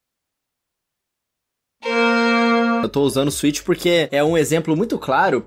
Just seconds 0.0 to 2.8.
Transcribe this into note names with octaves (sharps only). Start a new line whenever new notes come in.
A#3 A#4 C5